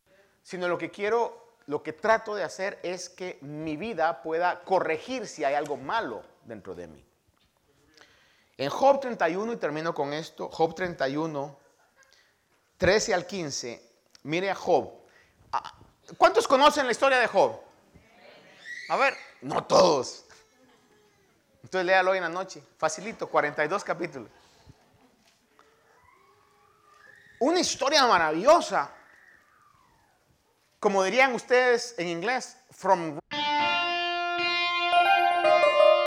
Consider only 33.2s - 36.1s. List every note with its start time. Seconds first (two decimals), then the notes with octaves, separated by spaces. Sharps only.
33.33 D4
33.60 F4
34.39 F4
34.92 F5
35.05 G5
35.19 G5
35.31 F5
35.44 F4 D#5
35.63 D5
35.80 D#5